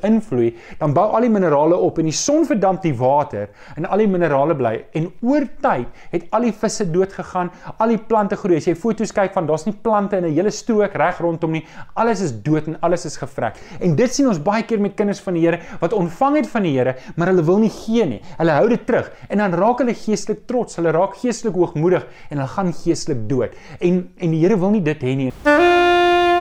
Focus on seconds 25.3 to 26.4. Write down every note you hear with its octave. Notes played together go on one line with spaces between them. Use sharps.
D4
F4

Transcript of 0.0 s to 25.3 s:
invloei, dan bou al die minerale op en die son verdamp die water en al die minerale bly en oor tyd het al die visse dood gegaan, al die plante groei. As jy foto's kyk van daar's nie plante in 'n hele strook reg rondom nie. Alles is dood en alles is gevrek. En dit sien ons baie keer met kinders van die Here wat ontvang het van die Here, maar hulle wil nie gee nie. Hulle hou dit terug en dan raak hulle geestelik trots, hulle raak geestelik hoogmoedig en hulle gaan geestelik dood en en die Here wil nie dit hê nie.